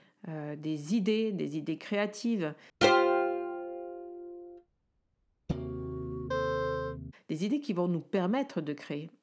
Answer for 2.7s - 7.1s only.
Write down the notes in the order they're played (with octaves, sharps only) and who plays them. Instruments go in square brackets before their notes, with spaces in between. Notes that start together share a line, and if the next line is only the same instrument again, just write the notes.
[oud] F4 G4 C5
[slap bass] D#2 C3 A#3 [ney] F#4
[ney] A4 [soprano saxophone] C5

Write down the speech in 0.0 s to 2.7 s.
des idées, des idées créatives,